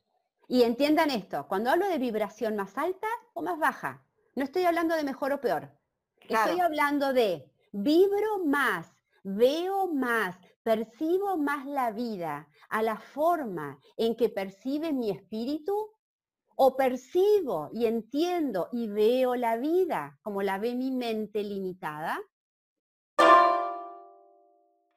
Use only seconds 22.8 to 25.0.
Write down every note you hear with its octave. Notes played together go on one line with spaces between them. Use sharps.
E4 F4 G4 D5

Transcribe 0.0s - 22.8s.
Y entiendan esto, cuando hablo de vibración más alta o más baja, no estoy hablando de mejor o peor. Estoy hablando de vibro más veo más, percibo más la vida a la forma en que percibe mi espíritu o percibo y entiendo y veo la vida como la ve mi mente limitada?